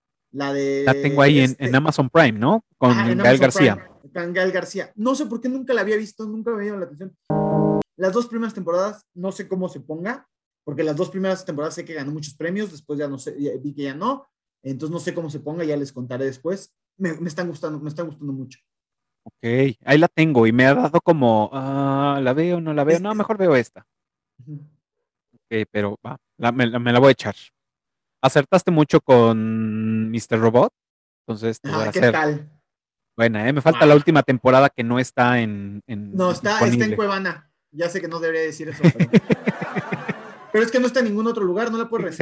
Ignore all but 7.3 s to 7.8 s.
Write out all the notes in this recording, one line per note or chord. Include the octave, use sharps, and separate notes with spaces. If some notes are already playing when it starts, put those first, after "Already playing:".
Already playing: D#3 G#3 D4
D#3 G#3 D4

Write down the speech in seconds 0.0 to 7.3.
la de... La tengo ahí en, este- en Amazon Prime, ¿no? Con Gael García. Prime, con Gael García. No sé por qué nunca la había visto, nunca me llamado la atención.